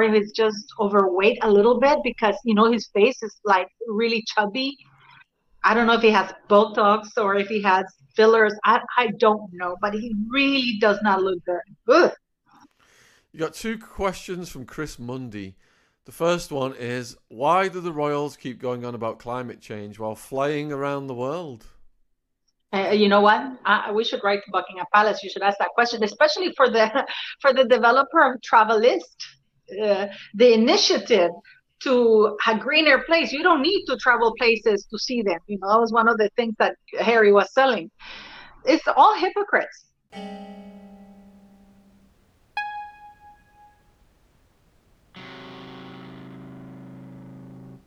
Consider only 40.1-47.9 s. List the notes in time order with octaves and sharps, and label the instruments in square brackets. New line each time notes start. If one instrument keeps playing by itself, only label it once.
[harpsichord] C3 G3 G#3
[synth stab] G#5
[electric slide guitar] C3 F#3